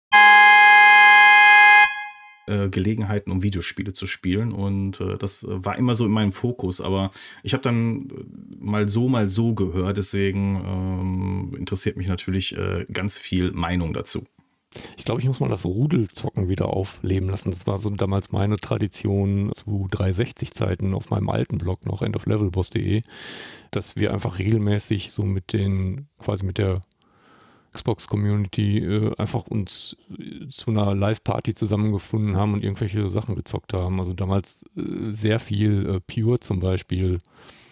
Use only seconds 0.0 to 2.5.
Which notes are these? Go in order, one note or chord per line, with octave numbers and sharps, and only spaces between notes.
G#5 C6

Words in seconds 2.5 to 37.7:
äh, Gelegenheiten, um Videospiele zu spielen und äh, das war immer so in meinem Fokus, aber ich habe dann mal so, mal so gehört, deswegen ähm, interessiert mich natürlich äh, ganz viel Meinung dazu. Ich glaube, ich muss mal das Rudelzocken wieder aufleben lassen. Das war so damals meine Tradition zu 360-Zeiten auf meinem alten Blog noch, endoflevelboss.de, dass wir einfach regelmäßig so mit den, quasi mit der Xbox-Community äh, einfach uns äh, zu einer Live-Party zusammengefunden haben und irgendwelche Sachen gezockt haben. Also damals äh, sehr viel äh, Pure zum Beispiel,